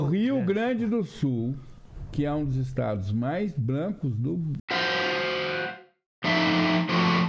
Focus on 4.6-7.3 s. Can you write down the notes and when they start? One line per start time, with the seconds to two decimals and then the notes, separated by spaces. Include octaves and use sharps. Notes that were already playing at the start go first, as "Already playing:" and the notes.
4.71 F#4 C5 F5
6.24 F3 A3 D4 D#4 E5 F5
6.89 F3 A3 D4 F4 F#4